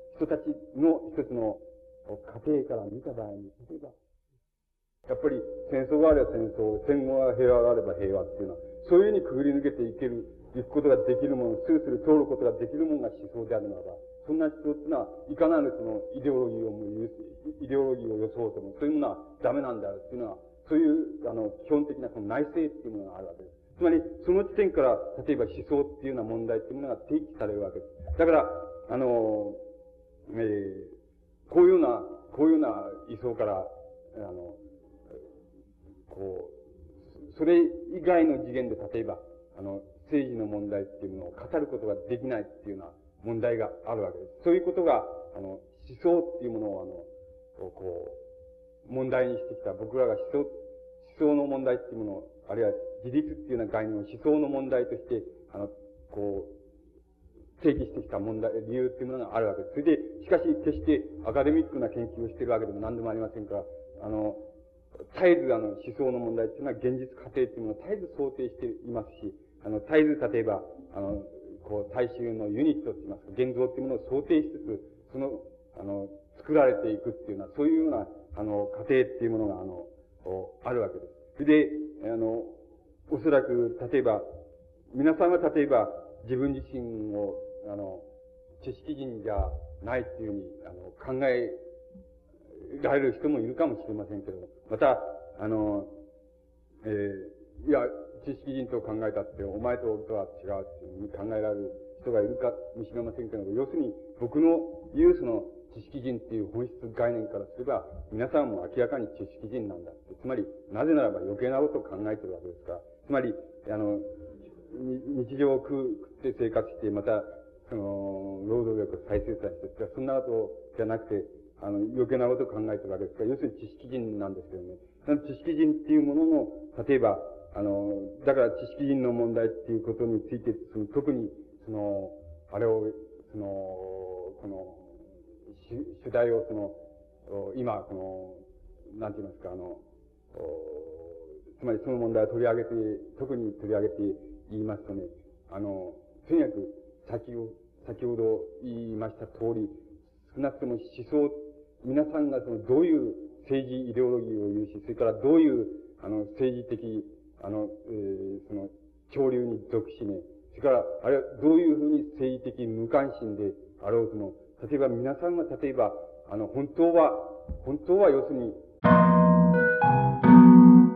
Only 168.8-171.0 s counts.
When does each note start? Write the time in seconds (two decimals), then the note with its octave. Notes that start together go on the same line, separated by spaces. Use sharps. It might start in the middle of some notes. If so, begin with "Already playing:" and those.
168.84 E2 F3 A#3 B4 D#5 C6
169.54 B4
169.82 C2 C#3 G#5
170.23 F3 F#3 A3 B3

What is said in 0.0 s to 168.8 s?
人たちの一つの家庭から見た場合に、例えば、やっぱり戦争があれば戦争、戦後は平和があれば平和っていうのは、そういうふうにくぐり抜けていける、行くことができるもの、スルスル通ることができるものが思想であるならば、そんな思想っていうのは、いかなるそのイデオロギーをもイデオロギーを装うとも、そういうものはダメなんだよっていうのは、そういう、あの、基本的なその内政っていうものがあるわけです。つまり、その地点から、例えば思想っていうような問題っていうものが提起されるわけです。だから、あの、えー、こういうような、こういうような位相から、あの、こう、それ以外の次元で例えば、あの、政治の問題っていうものを語ることができないっていうような問題があるわけです。そういうことが、あの、思想っていうものを、あの、こう、問題にしてきた、僕らが思想、思想の問題っていうものを、あるいは自立っていうような概念を思想の問題として、あの、こう、提起してきた問題、理由っていうものがあるわけです。それで、しかし決してアカデミックな研究をしているわけでも何でもありませんから、あの、絶えずあの思想の問題っていうのは現実過程っていうものを絶えず想定していますし、あの、絶えず例えば、あの、こう、大衆のユニットって言いますか、現像っていうものを想定しつつ、その、あの、作られていくっていうような、そういうような、あの、過程っていうものが、あの、あるわけです。それで、あの、おそらく、例えば、皆さんは例えば、自分自身を、あの、知識人じゃないっていうふうに、あの、考えられる人もいるかもしれませんけどもまた、あの、えー、いや、知識人と考えたって、お前と俺とは違うっていうふうに考えられる人がいるかもしれませんけど要するに、僕の言うその、知識人っていう本質概念からすれば、皆さんも明らかに知識人なんだって。つまり、なぜならば余計なことを考えてるわけですから。つまり、あの、日常を食って生活して、また、その、労働力を再生産して、そんなことじゃなくて、あの、余計なことを考えてるわけですから、要するに知識人なんですけどね。その知識人っていうものの、例えば、あの、だから知識人の問題っていうことについて、その特に、その、あれを、その、この、主題をその、今、この、なんて言いますか、あの、つまりその問題を取り上げて、特に取り上げて言いますとね、あの、とにかく、先を、先ほど言いました通り、少なくとも思想皆さんがその、どういう政治イデオロギーを有し、それからどういう、あの、政治的、あの、えー、その、潮流に属しね、それから、あるいはどういうふうに政治的無関心であろうとも、例えば皆さんが例えば、あの、本当は、本当は要するに、